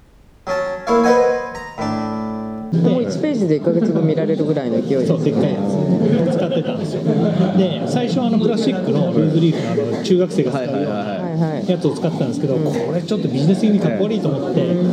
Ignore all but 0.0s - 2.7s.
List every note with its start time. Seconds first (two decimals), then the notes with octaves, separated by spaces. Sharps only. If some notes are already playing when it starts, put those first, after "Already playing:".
0.47 F#3 C#4 A5
0.87 A#3 E4 C#5 F5
1.04 B4 C5 D#5 F#5 G#5
1.55 A#5
1.78 A2 D4